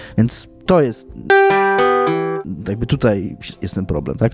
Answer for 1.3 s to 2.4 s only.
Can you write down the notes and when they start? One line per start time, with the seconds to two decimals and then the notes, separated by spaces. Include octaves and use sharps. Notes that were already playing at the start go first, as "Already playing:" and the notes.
Already playing: G4
1.50 G3
1.78 B3
2.07 E3